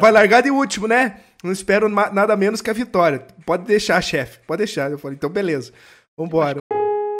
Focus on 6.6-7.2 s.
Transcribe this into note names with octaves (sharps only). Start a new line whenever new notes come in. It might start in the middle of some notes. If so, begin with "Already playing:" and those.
G#4